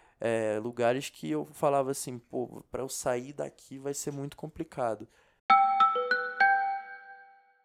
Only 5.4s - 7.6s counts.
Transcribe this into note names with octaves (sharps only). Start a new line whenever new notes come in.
G5 E6
E6
B4
F#6
G5 G6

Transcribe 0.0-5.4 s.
É, lugares que eu falava assim, pô, pra eu sair daqui vai ser muito complicado.